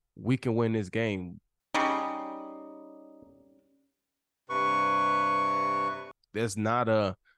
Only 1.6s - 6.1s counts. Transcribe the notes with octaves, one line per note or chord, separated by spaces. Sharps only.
C#3 G3 D#4
G2 C3 B4 C#6